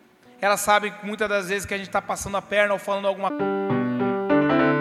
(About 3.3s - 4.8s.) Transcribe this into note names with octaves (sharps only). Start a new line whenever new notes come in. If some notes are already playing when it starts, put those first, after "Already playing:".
Already playing: D4
G3
B2
G3
D3 D4
D4
C4 E4
D3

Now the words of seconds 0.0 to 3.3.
Elas sabem muitas das vezes que a gente está passando a perna ou falando alguma